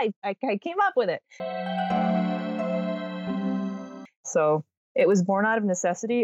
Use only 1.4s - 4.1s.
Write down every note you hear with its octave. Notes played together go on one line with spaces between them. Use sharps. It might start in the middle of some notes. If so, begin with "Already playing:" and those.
Already playing: F#3 C5 E5 F#5
G5
F#5
F#3 A3 D4 C5 E5
C5 E5
G3 C4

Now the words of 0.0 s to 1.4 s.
I, I, I came up with it.